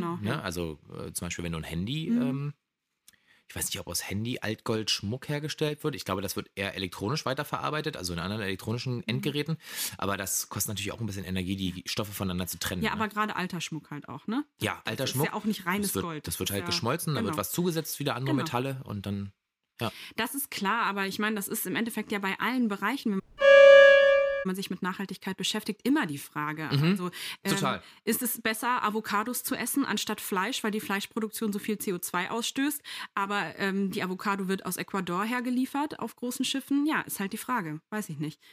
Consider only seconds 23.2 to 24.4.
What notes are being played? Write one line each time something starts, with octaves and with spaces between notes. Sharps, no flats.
C#5 D5